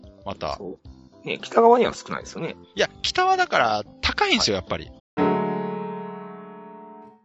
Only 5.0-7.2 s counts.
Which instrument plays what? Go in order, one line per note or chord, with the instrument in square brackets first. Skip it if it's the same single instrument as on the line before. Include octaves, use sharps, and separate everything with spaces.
[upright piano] D3 F#3 G#3 A3